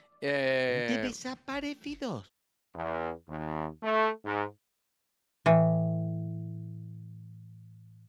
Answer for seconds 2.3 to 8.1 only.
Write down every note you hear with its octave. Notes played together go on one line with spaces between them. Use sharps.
E2
D#2
A3
G#2
A2 E3